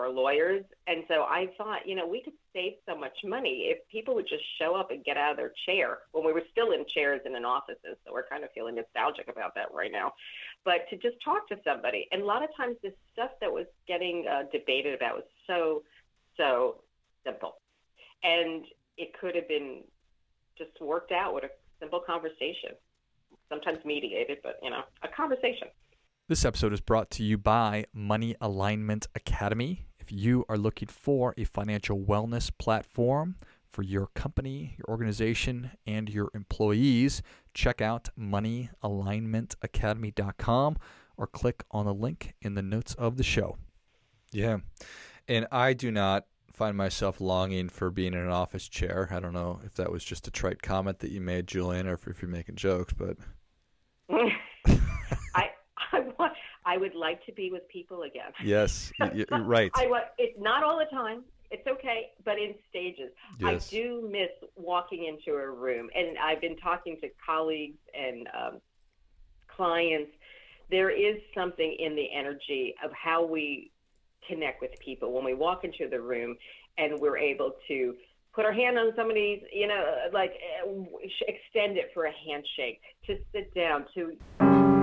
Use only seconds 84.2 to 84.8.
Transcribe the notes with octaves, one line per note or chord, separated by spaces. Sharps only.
F#2 C#3 G3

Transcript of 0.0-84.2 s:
our lawyers. And so I thought, you know, we could save so much money if people would just show up and get out of their chair when we were still in chairs and in offices. So we're kind of feeling nostalgic about that right now. But to just talk to somebody. And a lot of times the stuff that was getting uh, debated about was so, so simple. And it could have been just worked out with a simple conversation sometimes mediated, but you know, a conversation. This episode is brought to you by Money Alignment Academy. If you are looking for a financial wellness platform for your company, your organization, and your employees, check out moneyalignmentacademy.com or click on the link in the notes of the show. Yeah. And I do not find myself longing for being in an office chair. I don't know if that was just a trite comment that you made, Julian, or if, if you're making jokes, but I I want I would like to be with people again. Yes, right. I want it's not all the time. It's okay, but in stages. Yes. I do miss walking into a room, and I've been talking to colleagues and um, clients. There is something in the energy of how we connect with people when we walk into the room, and we're able to put our hand on somebody's, you know, like extend it for a handshake, to sit down, to